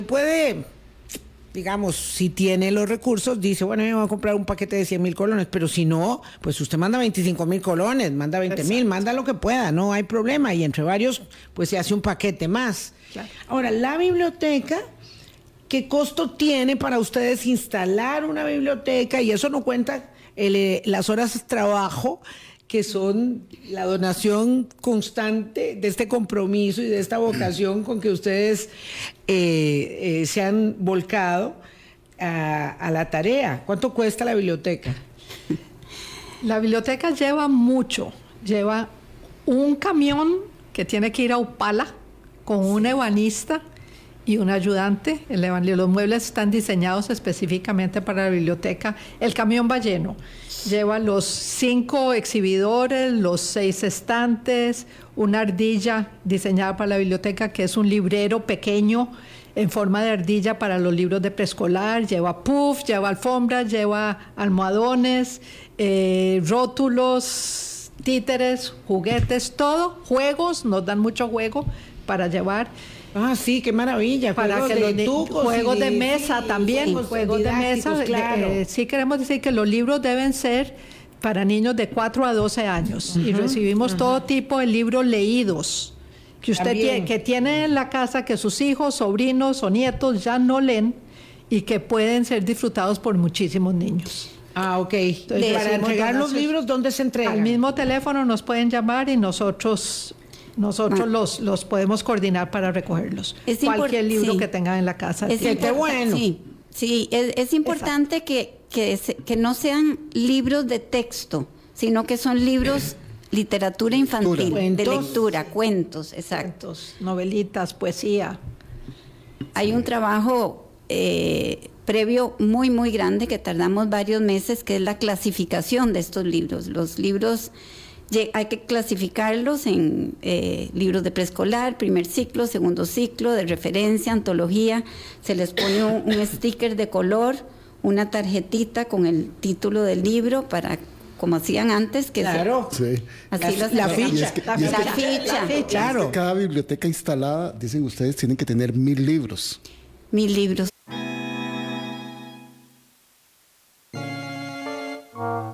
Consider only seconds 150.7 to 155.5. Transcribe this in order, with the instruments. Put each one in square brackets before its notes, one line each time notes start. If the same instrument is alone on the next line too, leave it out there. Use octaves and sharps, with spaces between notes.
[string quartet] C3 A3 B3 E4 G#5 A#6
[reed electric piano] A#2 D3 [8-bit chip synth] C#4 F5 C7
[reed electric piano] A4 D5
[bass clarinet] A2 [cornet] A#3 [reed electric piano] C#6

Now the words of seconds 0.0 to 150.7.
puede digamos, si tiene los recursos, dice, bueno, yo voy a comprar un paquete de 100 mil colones, pero si no, pues usted manda 25 mil colones, manda 20 mil, manda lo que pueda, no hay problema. Y entre varios, pues se hace un paquete más. Ahora, la biblioteca, ¿qué costo tiene para ustedes instalar una biblioteca? Y eso no cuenta eh, las horas de trabajo que son la donación constante de este compromiso y de esta vocación con que ustedes eh, eh, se han volcado a, la tarea. ¿Cuánto cuesta la biblioteca? La biblioteca lleva mucho, lleva un camión que tiene que ir a Upala con un ebanista y un ayudante. Los muebles están diseñados específicamente para la biblioteca. El camión va lleno. Lleva los cinco exhibidores, los seis estantes, una ardilla diseñada para la biblioteca, que es un librero pequeño en forma de ardilla para los libros de preescolar. Lleva puff, lleva alfombras, lleva almohadones, eh, rótulos, títeres, juguetes, todo. Juegos, nos dan mucho juego para llevar. Ah, sí, qué maravilla. Para que los juegos de mesa también, juegos de mesa. Claro. Eh, sí queremos decir que los libros deben ser para niños de 4 a 12 años y recibimos todo tipo de libros leídos que usted tiene, que tiene en la casa que sus hijos, sobrinos o nietos ya no leen y que pueden ser disfrutados por muchísimos niños. Ah, ok. para entregar los libros, ¿dónde se entregan? Al mismo teléfono nos pueden llamar y nosotros nosotros ah. los, los podemos coordinar para recogerlos. Es Cualquier libro que tengan en la casa. Es bueno. Sí, sí es, importante que, que, que, no sean libros de texto, sino que son libros literatura infantil, de lectura, cuentos, exacto. novelitas, poesía. Hay un trabajo eh, previo muy, muy grande que tardamos varios meses, que es la clasificación de estos libros. Los libros hay que clasificarlos en eh, libros de preescolar, primer ciclo, segundo ciclo, de referencia, antología. Se les pone un, sticker de color, una tarjetita con el título del libro para como hacían antes que claro sí. así la, ficha, la, ficha claro cada biblioteca instalada dicen ustedes tienen que tener mil libros mil libros,